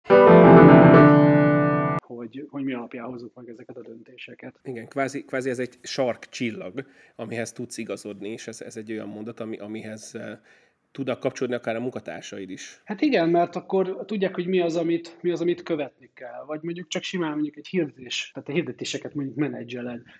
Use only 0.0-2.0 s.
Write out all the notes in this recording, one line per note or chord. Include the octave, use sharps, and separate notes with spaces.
G3 B3
F3 A3
C3 E3
D3
C3
C3
D3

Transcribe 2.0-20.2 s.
hogy, hogy mi alapján hozzuk meg ezeket a döntéseket. Igen, kvázi, kvázi ez egy sark csillag, amihez tudsz igazodni, és ez, ez egy olyan mondat, ami, amihez uh, tudnak kapcsolódni akár a munkatársaid is. Hát igen, mert akkor tudják, hogy mi az, amit, mi az, amit követni kell. Vagy mondjuk csak simán mondjuk egy hirdetés, tehát a hirdetéseket mondjuk menedzseled,